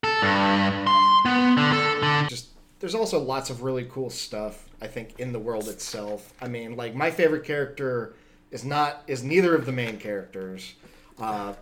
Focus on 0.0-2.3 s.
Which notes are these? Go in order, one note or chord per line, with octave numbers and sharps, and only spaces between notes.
A4
G2
C6
B3
D3
A4
D3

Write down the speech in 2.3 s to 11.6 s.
just there's also lots of really cool stuff I think in the world itself. I mean, like my favorite character is not is neither of the main characters. Uh,